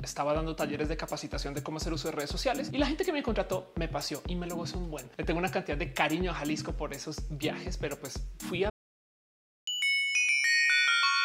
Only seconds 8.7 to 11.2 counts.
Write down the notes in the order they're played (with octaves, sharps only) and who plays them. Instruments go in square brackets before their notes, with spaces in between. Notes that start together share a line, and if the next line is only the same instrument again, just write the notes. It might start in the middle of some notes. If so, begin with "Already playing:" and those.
[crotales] F#7
C#7
D#7
D7
A#6
F#6
F6
C#6